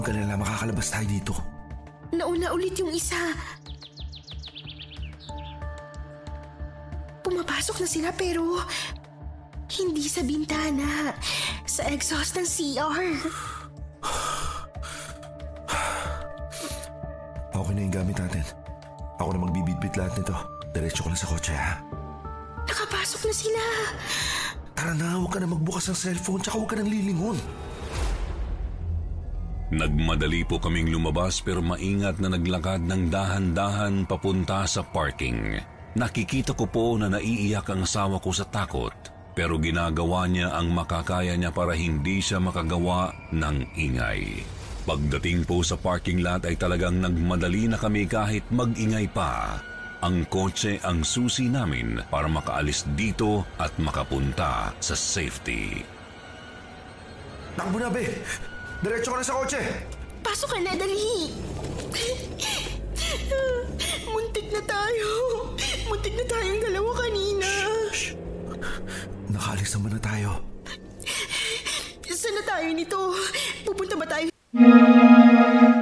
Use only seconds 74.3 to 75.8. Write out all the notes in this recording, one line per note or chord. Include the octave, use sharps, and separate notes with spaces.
A#3 B3 D#5 F5 G#5 D#6